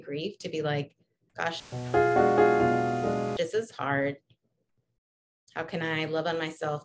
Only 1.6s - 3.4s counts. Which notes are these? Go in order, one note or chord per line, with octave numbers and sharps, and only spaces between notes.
B2
F4 G#4
G#3 D4 F#4
F4 G#4
B2 F4
G#3 D4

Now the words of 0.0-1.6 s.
grief, to be like, gosh,